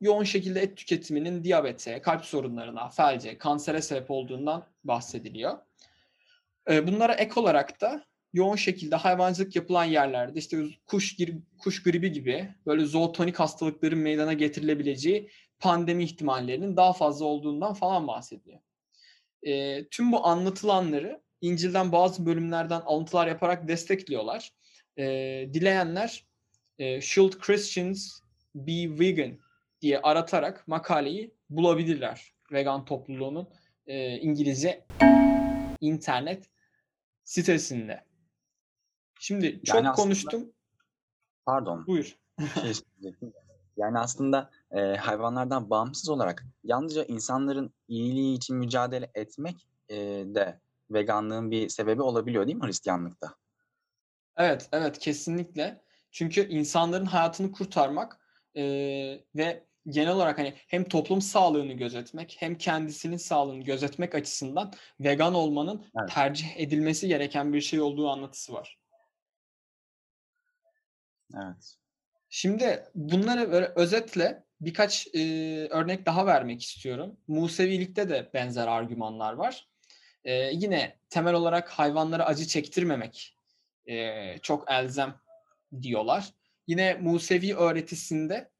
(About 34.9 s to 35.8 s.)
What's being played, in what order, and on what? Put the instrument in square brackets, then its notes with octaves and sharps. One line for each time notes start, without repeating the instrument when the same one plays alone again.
[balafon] B3 C#4 E5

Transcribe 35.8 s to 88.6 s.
internet sitesinde. Şimdi çok yani aslında, konuştum. Pardon. Buyur. Şey yani aslında e, hayvanlardan bağımsız olarak yalnızca insanların iyiliği için mücadele etmek e, de veganlığın bir sebebi olabiliyor değil mi Hristiyanlıkta? Evet, evet kesinlikle. Çünkü insanların hayatını kurtarmak e, ve genel olarak hani hem toplum sağlığını gözetmek hem kendisinin sağlığını gözetmek açısından vegan olmanın evet. tercih edilmesi gereken bir şey olduğu anlatısı var. Evet. Şimdi bunları böyle özetle birkaç e, örnek daha vermek istiyorum. Musevilikte de benzer argümanlar var. E, yine temel olarak hayvanlara acı çektirmemek e, çok elzem diyorlar. Yine Musevi öğretisinde